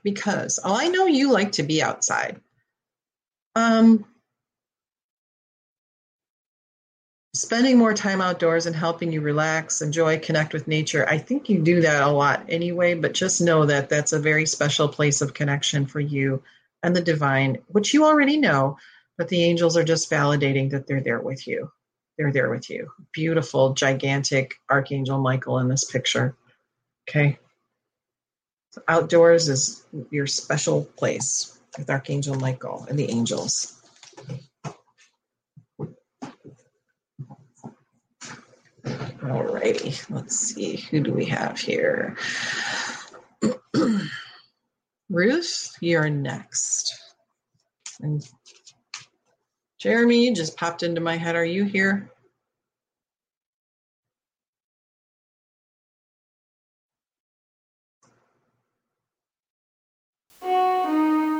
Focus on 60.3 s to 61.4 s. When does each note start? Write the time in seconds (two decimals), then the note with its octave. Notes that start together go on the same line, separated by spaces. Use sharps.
60.43 F#4
60.87 D#4